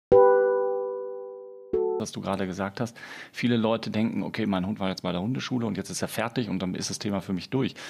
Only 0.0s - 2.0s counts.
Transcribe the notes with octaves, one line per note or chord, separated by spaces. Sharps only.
G4 B4
F#4 A4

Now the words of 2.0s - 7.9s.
was du gerade gesagt hast. Viele Leute denken, okay, mein Hund war jetzt bei der Hundeschule und jetzt ist er fertig und dann ist das Thema für mich durch.